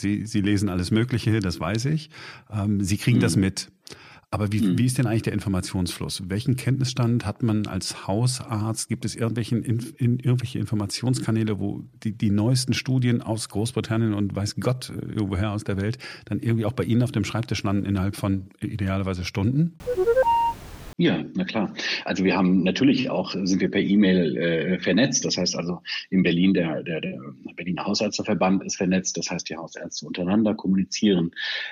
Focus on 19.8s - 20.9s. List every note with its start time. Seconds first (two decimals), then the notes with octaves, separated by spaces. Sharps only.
19.87 B4
19.96 F#4
20.06 A#4
20.15 C5
20.24 A#5